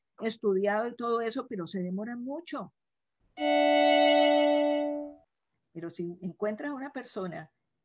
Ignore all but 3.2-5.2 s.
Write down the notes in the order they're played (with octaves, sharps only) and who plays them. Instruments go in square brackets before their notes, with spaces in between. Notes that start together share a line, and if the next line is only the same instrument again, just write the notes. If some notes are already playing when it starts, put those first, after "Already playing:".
[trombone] D4 [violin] E5 F#5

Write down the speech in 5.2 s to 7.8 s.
Pero si encuentras una persona